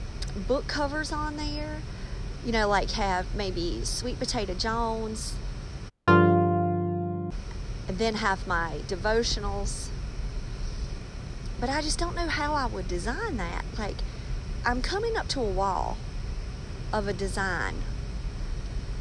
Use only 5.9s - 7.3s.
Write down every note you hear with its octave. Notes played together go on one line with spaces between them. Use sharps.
G2 D3 F3 F4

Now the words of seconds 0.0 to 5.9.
book covers on there. You know, like have maybe Sweet Potato Jones,